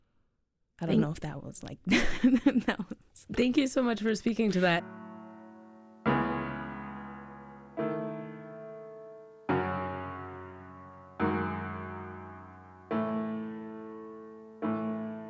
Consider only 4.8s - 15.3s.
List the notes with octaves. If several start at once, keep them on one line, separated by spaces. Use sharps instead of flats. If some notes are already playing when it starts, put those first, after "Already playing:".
Already playing: A2 F#3
C#2 C#3 E3 G#3 B3
D#3 A3 E4
F#2 C#3 F#3 C#4 F#4
F#2 D#3 G#3 D#4 F#4
A2 E3 A3
A2 E3 A3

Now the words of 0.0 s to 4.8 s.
I don't Thank- know if that was like that was. Thank you so much for speaking to that.